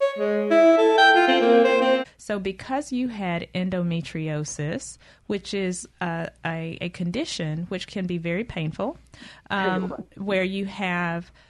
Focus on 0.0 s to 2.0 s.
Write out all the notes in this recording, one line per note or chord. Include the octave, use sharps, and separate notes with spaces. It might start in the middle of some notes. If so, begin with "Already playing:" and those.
C#5
G#3
E4
A4
G5
F4
C4
A#3
C5
C4